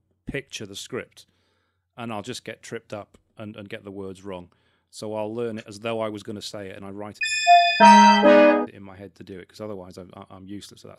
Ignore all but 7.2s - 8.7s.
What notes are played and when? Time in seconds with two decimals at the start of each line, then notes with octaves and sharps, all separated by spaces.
7.21 A6 D#7
7.46 F5
7.80 G#3 E5 A#5 G6
8.23 B3 D#4 G#4 D5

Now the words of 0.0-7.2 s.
picture the script, and I'll just get tripped up and, and get the words wrong. So I'll learn it as though I was going to say it, and I write